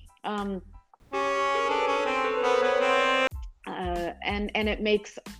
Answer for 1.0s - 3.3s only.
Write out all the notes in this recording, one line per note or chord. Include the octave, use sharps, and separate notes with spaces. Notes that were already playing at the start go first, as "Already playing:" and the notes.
C#4 G4
G#4 A#4
D4 A4 B4
C#4
C4
A4 B4
B4
B3 A#4 C5
B3 B4 C#5
C4 B4 C#5
C5 D5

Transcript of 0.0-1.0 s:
Um,